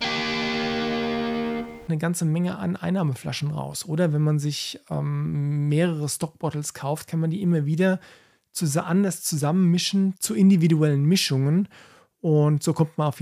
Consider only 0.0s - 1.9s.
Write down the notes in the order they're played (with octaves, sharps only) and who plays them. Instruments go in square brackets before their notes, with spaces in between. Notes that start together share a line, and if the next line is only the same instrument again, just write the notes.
[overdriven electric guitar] A#3 G4